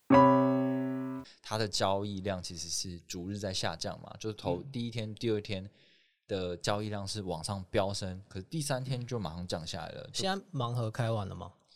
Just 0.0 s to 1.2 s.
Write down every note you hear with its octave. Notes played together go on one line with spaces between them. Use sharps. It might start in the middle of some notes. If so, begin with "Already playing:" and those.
C3 C#5 B5